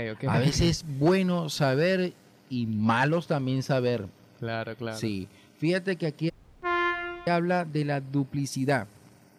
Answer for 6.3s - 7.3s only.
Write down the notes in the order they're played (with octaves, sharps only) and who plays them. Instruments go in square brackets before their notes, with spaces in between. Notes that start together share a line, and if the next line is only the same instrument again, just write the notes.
[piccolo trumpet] F4